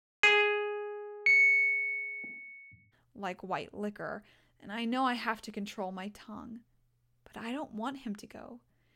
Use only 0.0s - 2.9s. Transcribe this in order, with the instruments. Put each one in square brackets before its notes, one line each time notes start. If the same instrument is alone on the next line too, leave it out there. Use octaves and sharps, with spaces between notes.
[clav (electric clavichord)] G#4
[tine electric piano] C#7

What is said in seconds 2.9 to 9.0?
like white liquor, and I know I have to control my tongue but I don't want him to go.